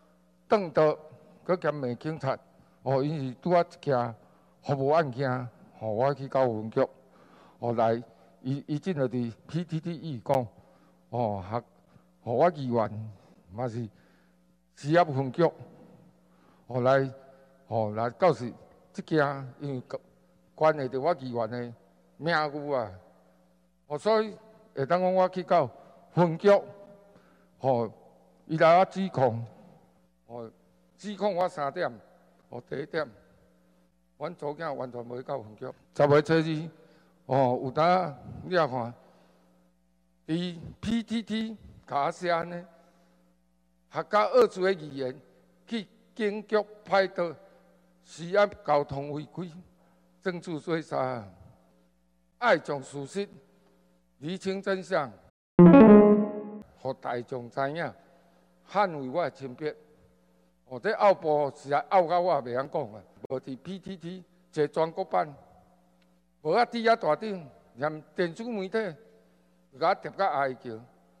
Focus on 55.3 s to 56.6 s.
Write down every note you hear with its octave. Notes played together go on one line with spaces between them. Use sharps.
F3
E4
C#4
A3
G#3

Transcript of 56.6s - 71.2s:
互大众知影，捍卫我的清白。哦，这奥博是啊，奥到我也袂晓讲啊。无伫 PTT 坐全国版，无啊底下大顶，连电子媒体，甲我叠甲哀叫，